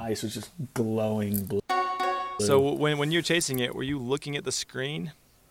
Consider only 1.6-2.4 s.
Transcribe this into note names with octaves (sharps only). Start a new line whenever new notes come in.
F#4 C#5
F#4 C#5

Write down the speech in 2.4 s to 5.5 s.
So when when you're chasing it, were you looking at the screen?